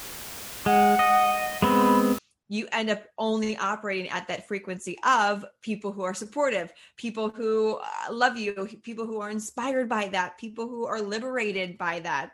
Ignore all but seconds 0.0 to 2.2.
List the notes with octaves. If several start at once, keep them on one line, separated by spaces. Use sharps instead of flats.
G#3 F#5
D#5
G#3 B3 C4 B5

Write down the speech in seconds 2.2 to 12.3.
you end up only operating at that frequency of people who are supportive, people who uh, love you, people who are inspired by that, people who are liberated by that,